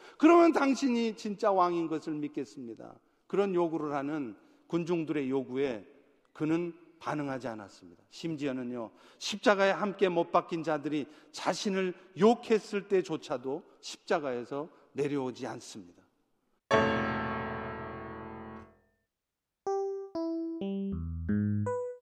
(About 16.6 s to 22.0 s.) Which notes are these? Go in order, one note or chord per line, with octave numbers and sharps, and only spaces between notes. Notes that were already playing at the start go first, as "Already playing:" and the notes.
E1 A2 C3 A4 C#5
G4
E4
G3
E2
G#2
B4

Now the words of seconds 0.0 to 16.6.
그러면 당신이 진짜 왕인 것을 믿겠습니다. 그런 요구를 하는 군중들의 요구에 그는 반응하지 않았습니다. 심지어는요, 십자가에 함께 못 박힌 자들이 자신을 욕했을 때조차도 십자가에서 내려오지 않습니다.